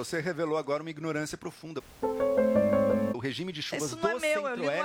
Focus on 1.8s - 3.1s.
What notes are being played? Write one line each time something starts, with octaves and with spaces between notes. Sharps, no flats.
C4 A4
C4 C#5
A3 C5
G#2 D5
C4 C#5
A3 C5